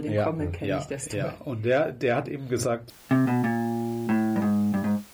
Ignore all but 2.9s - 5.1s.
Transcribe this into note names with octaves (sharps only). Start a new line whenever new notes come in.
C3
B2
A#2
A2
G2
G#2
G2
G#2